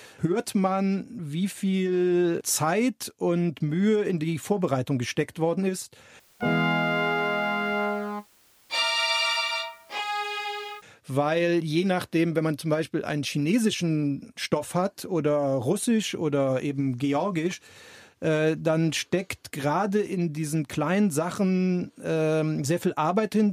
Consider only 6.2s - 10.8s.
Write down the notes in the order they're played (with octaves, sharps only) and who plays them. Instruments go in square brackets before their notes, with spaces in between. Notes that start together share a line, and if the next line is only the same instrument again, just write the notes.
[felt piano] E3 B3 [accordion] G#3 [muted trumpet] F5
[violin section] E5 A#5 D6 F6 A#6 D7
G#4